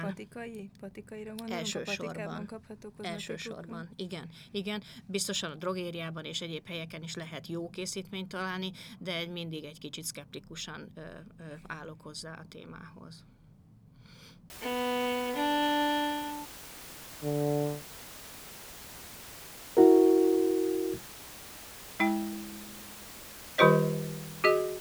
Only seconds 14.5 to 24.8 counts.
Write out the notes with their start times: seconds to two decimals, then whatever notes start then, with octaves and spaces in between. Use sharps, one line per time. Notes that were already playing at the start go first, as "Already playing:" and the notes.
14.61 B3
15.36 D4
17.23 D3
19.77 E4 F#4 A#4
22.00 G#3 E4 G5
23.58 D#3 G3 F4 G4 C5 D#5
24.44 F#4 G#4 D#5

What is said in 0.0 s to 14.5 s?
Patikai? Patikaira gondolom? Elsősorban. kapható Elsősorban, igen. Igen, biztosan a drogériában és egyéb helyeken is lehet jó készítményt találni, de mindig egy kicsit szkeptikusan ö, ö, állok hozzá a témához.